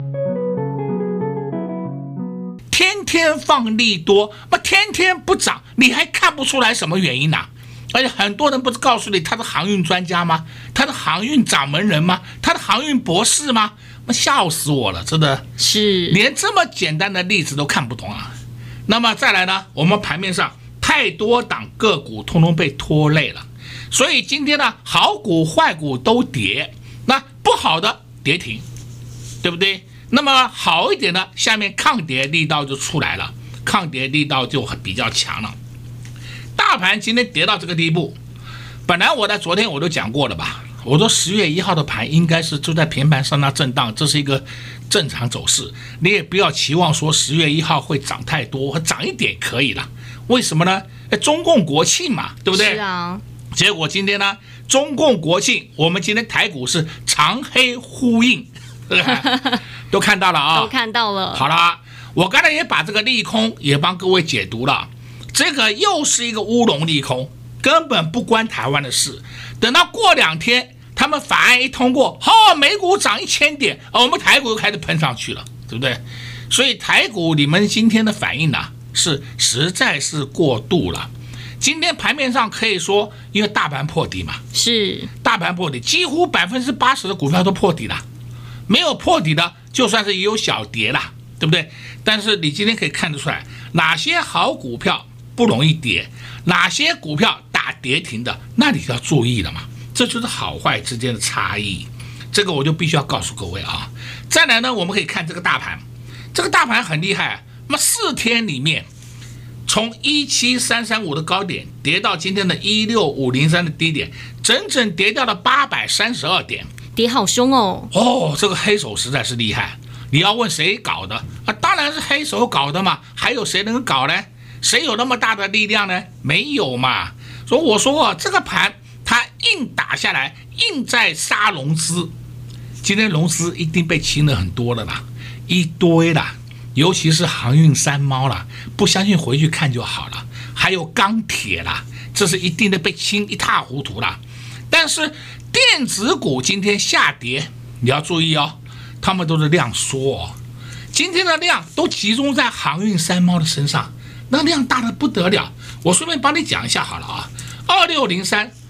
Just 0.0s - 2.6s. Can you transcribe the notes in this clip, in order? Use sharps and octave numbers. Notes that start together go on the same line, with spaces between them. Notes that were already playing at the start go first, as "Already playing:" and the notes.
Already playing: C#3
C#5
F#3 B3
B4
C#3 A4
G#4
F#3 B3
G#4
C#3 A4
G#4
F#3 B3 E4
E4
C#3
F#3 B3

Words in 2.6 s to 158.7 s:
天天放利多，那天天不涨，你还看不出来什么原因呢？而且很多人不是告诉你他是航运专家吗？他是航运掌门人吗？他是航运博士吗？那笑死我了，真的是连这么简单的例子都看不懂啊。那么再来呢，我们盘面上太多档个股通通被拖累了。所以今天呢，好股坏股都跌，那不好的跌停，对不对？那么好一点呢，下面抗跌力道就出来了，抗跌力道就比较强了。大盘今天跌到这个地步，本来我在昨天我都讲过了吧，我说十月一号的盘应该是就在平盘上那震荡，这是一个正常走势，你也不要期望说十月一号会涨太多，涨一点可以了。为什么呢？中共国庆嘛，对不对？是啊。结果今天呢，中共国庆，我们今天台股是长黑呼应，都看到了啊，都看到了。好了，我刚才也把这个利空也帮各位解读了，这个又是一个乌龙利空，根本不关台湾的事。等到过两天，他们法案一通过，好，美股涨一千点，我们台股又开始喷上去了，对不对？所以台股你们今天的反应呢，是实在是过度了。今天盘面上可以说，因为大盘破底嘛，是大盘破底，几乎百分之八十的股票都破底了。没有破底的，就算是也有小跌了，对不对？但是你今天可以看得出来，哪些好股票不容易跌，哪些股票打跌停的，那你就要注意了嘛。这就是好坏之间的差异，这个我就必须要告诉各位啊。再来呢，我们可以看这个大盘，这个大盘很厉害。那么四天里面，从一七三三五的高点跌到今天的一六五零三的低点，整整跌掉了八百三十二点，跌好凶哦。哦，这个黑手实在是厉害。你要问谁搞的啊？当然是黑手搞的嘛。还有谁能搞呢？谁有那么大的力量呢？没有嘛。所以我说啊，这个盘它。硬打下来，硬在杀融资。今天融资一定被清了很多了啦，一堆啦，尤其是航运三猫啦，不相信回去看就好了。还有钢铁啦，这是一定的被清一塌糊涂了。但是电子股今天下跌，你要注意哦，他们都是量缩哦。今天的量都集中在航运三猫的身上，那量大的不得了。我顺便帮你讲一下好了啊，二六零三。